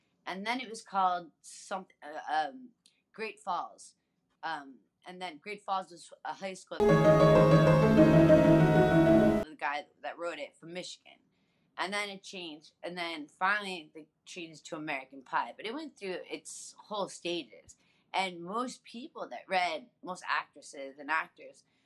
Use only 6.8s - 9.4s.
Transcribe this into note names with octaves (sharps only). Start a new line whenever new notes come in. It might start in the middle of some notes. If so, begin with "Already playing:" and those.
Already playing: A3 G#4
D#3 C#5
D#3 D#5
D#3 C#5
D#3 C5
D#3 C#5
D#3 C5
A3 A4
D#3 D#4
D#3 E4
D#3 D#4
D#3 E4
D#3 F#4
D#3 F#4
D#3 E4
A3 E4
G#3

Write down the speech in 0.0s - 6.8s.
and then it was called something uh, um, Great Falls, um, and then Great Falls was a high school.